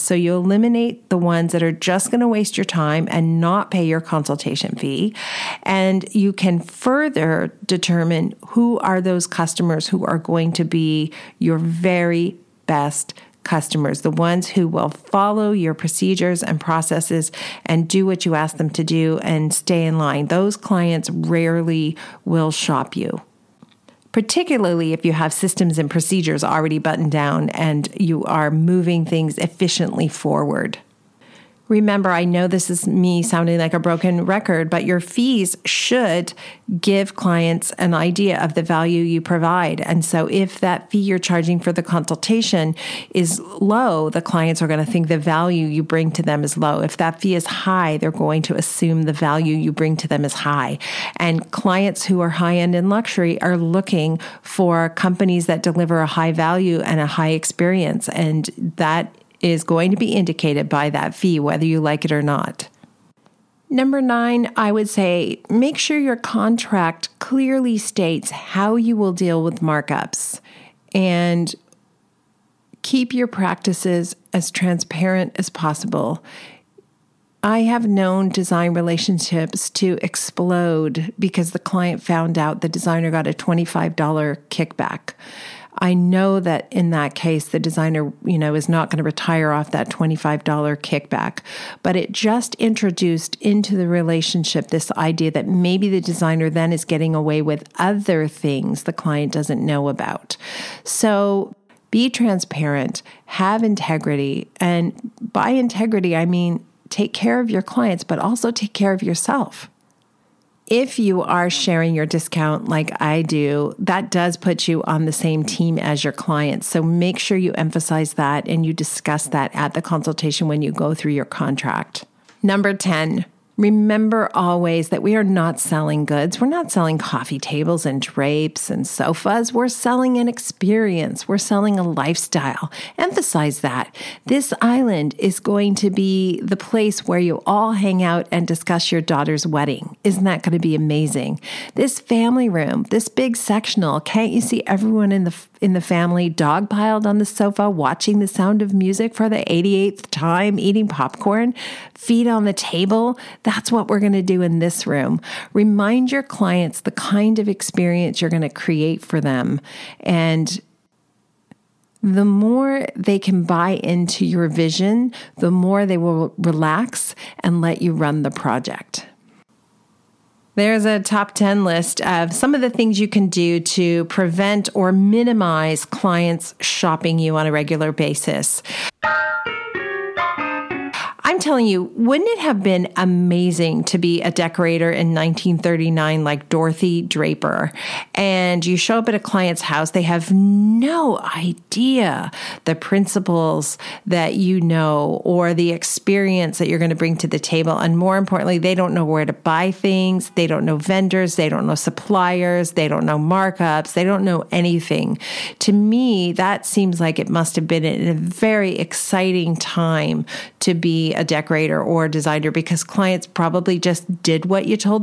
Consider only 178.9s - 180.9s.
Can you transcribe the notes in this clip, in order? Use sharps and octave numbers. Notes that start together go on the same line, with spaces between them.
D#5 A5 D#6 F6 G6
A4 A#4
F#4 G4 C#5
D5 F5 C6 C#6 D#6
D4 D#4 C5 D#6
C#4 F4 F#4